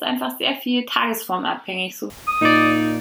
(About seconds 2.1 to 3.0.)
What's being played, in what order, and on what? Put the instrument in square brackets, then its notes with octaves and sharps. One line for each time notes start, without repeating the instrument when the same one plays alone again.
[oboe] D#6
[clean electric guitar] A#2 D5 [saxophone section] D#4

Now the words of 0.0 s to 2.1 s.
einfach sehr viel tagesformabhängig, so